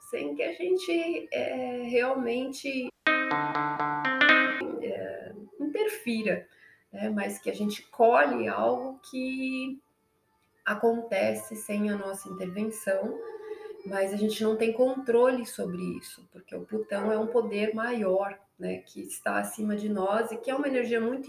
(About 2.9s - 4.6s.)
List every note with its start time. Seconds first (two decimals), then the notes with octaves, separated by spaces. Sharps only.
3.07 C4 D#4
3.31 D3
3.55 D3
3.80 D3
4.05 C4
4.21 D4
4.29 C4 D#4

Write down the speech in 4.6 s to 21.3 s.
é, interfira né? mas que a gente colhe algo que acontece sem a nossa intervenção, mas a gente não tem controle sobre isso, porque o Plutão é um poder maior, né, que está acima de nós e que é uma energia muito